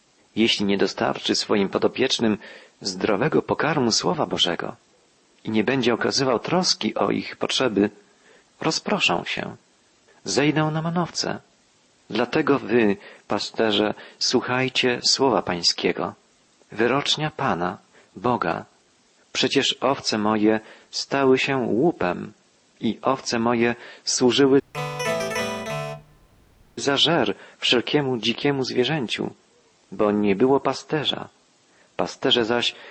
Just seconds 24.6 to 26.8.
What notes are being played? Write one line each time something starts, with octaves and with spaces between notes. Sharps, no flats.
D3 B3
B4
A2 E3 B3 A4
G4
A4
A2 G3 B3 B4
D3 A3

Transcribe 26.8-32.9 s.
za żer wszelkiemu dzikiemu zwierzęciu, bo nie było pasterza. Pasterze zaś